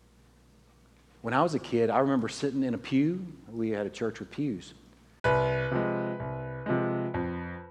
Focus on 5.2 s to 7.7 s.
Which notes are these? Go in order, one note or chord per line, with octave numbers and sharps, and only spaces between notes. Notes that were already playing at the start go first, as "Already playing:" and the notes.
C2 B4
C3 F3 G#3
C2
C3 F3 G#3
F2